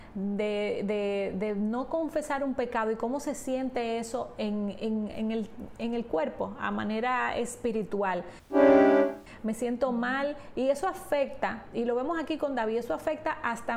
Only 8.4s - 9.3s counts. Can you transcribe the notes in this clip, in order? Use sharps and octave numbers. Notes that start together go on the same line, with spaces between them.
G#3 C#4 D4 E4 G4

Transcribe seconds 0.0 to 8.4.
de, no confesar un pecado y cómo se siente eso en, el, en, el, cuerpo a manera espiritual.